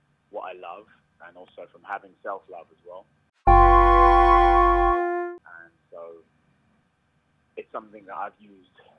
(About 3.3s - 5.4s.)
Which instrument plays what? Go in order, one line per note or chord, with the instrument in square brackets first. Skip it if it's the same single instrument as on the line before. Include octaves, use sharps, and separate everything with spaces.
[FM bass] F#1 [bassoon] F4 [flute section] B4 C6 C#6 [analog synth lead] G5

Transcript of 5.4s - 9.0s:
And so it's something that I've used